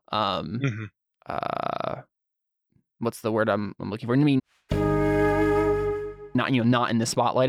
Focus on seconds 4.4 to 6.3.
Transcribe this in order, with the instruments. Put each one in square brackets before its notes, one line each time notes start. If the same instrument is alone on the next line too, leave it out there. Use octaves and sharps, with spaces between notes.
[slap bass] G1 [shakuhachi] D#4 [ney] G#4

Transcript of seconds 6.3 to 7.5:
not you know, not in the spotlight